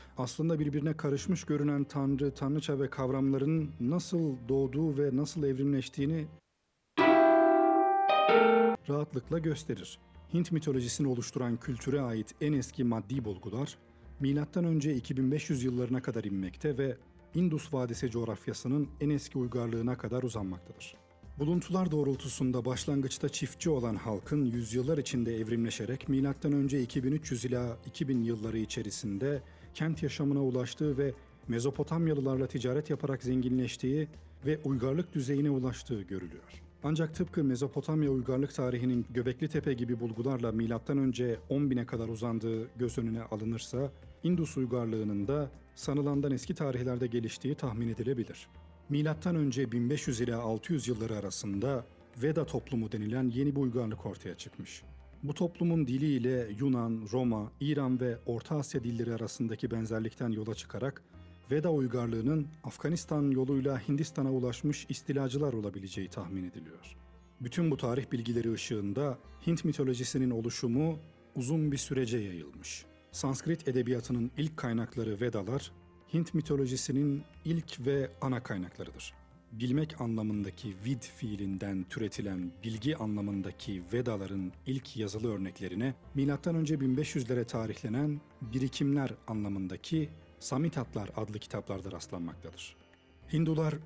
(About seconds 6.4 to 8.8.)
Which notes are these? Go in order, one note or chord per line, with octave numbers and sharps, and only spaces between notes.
E4 F#4 G4 E5
D#5
A3 A4 A#4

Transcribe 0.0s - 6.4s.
aslında birbirine karışmış görünen tanrı, tanrıça ve kavramların nasıl doğduğu ve nasıl evrimleştiğini